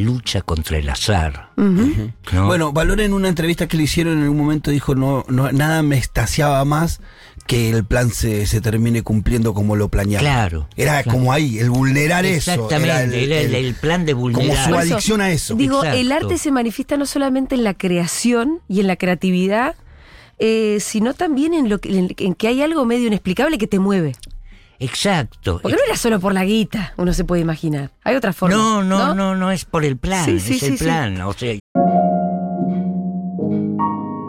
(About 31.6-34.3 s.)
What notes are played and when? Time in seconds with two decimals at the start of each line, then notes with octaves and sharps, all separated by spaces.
31.75 F#2 F3 C#5 F5
31.87 F5
31.95 D#5 F#5
32.57 F#2 F3
33.38 G#2 D#3
33.79 A#5 C#6